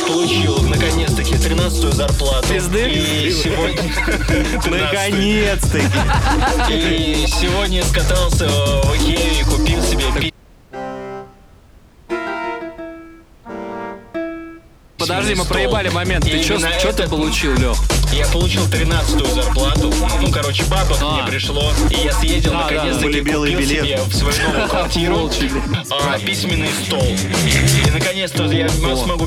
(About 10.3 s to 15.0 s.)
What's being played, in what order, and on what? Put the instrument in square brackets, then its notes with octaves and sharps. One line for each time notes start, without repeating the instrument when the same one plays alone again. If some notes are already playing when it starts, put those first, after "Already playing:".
[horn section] C3 G3 C4 [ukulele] G4
[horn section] A#3 E4 A#4 [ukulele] F4
[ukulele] G4
F4
E4
E4
[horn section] A2 G3 A#3
[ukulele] E4